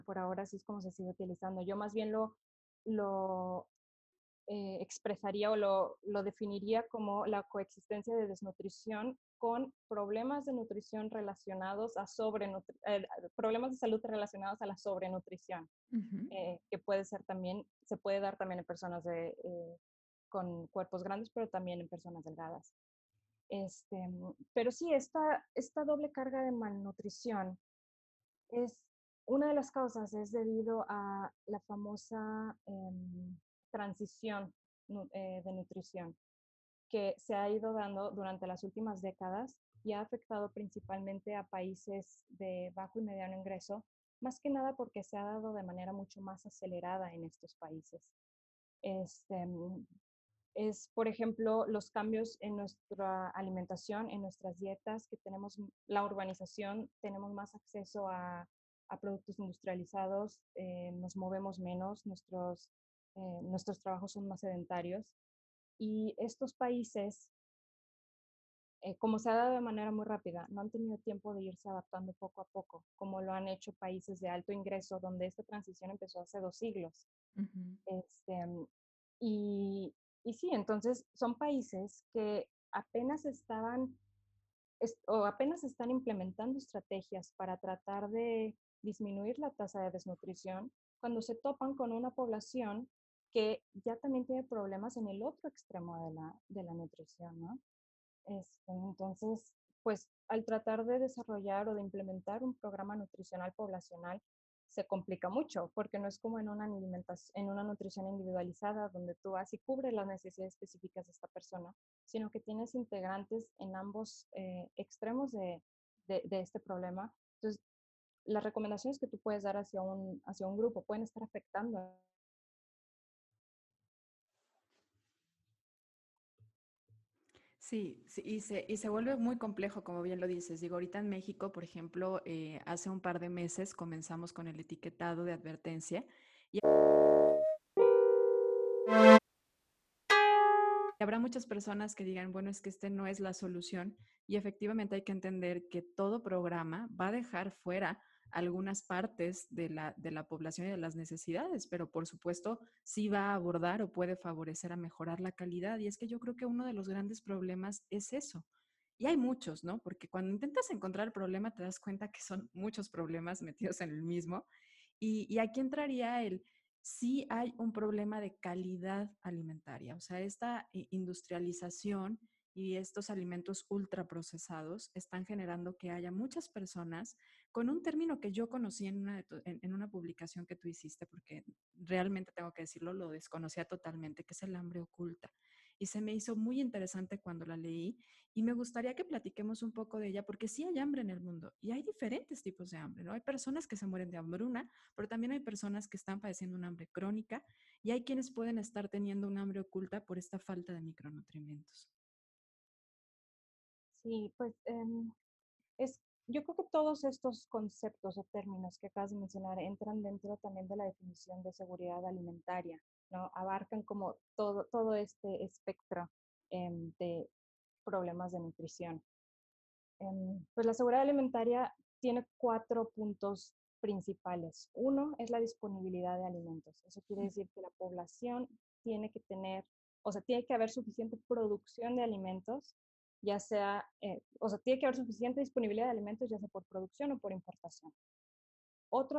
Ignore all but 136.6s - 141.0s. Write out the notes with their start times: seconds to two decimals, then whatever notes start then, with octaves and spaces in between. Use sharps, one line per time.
136.64 D2 D#5
137.77 G4 A#4 B4
138.86 A3 C5 E5
140.10 G4 G#4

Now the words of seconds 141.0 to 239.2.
habrá muchas personas que digan, bueno, es que este no es la solución y efectivamente hay que entender que todo programa va a dejar fuera algunas partes de la, de la población y de las necesidades, pero por supuesto sí va a abordar o puede favorecer a mejorar la calidad. Y es que yo creo que uno de los grandes problemas es eso, y hay muchos, ¿no? Porque cuando intentas encontrar el problema te das cuenta que son muchos problemas metidos en el mismo. Y, aquí entraría el, sí hay un problema de calidad alimentaria, o sea, esta industrialización y estos alimentos ultraprocesados están generando que haya muchas personas con un término que yo conocí en una, en, una publicación que tú hiciste, porque realmente tengo que decirlo, lo desconocía totalmente, que es el hambre oculta. Y se me hizo muy interesante cuando la leí y me gustaría que platiquemos un poco de ella, porque sí hay hambre en el mundo y hay diferentes tipos de hambre, ¿no? Hay personas que se mueren de hambruna, pero también hay personas que están padeciendo un hambre crónica y hay quienes pueden estar teniendo un hambre oculta por esta falta de micronutrientes. Sí, pues em, es, yo creo que todos estos conceptos o términos que acabas de mencionar entran dentro también de la definición de seguridad alimentaria, ¿no? Abarcan como todo, todo este espectro em, de problemas de nutrición. Em, pues la seguridad alimentaria tiene cuatro puntos principales. Uno es la disponibilidad de alimentos. Eso quiere decir que la población tiene que tener, o sea, tiene que haber suficiente producción de alimentos ya sea, eh, o sea, tiene que haber suficiente disponibilidad de alimentos, ya sea por producción o por importación. Otro